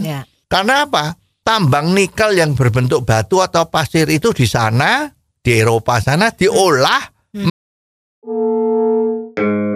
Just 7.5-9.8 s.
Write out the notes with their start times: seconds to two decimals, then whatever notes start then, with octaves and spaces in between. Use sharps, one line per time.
8.25 A#3 A4
9.37 G#2